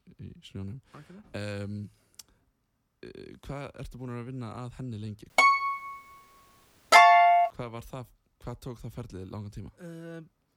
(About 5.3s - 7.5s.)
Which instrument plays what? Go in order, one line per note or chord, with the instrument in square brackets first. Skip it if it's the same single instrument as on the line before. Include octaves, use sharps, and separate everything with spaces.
[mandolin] C#6
E5 F5 A5 C#6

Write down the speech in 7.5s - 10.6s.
Hvað var það, hvað tók það ferlið langan tíma? uh,